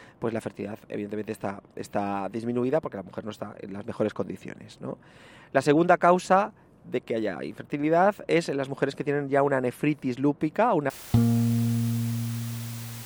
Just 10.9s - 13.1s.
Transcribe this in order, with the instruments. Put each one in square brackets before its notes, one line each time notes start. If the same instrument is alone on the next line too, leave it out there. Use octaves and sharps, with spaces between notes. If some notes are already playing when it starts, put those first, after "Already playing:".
[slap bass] A#2 A#3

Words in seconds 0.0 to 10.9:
pues la fertilidad evidentemente está, está disminuida porque la mujer no está en las mejores condiciones. ¿no? La segunda causa de que haya infertilidad es en las mujeres que tienen ya una nefritis lúpica, una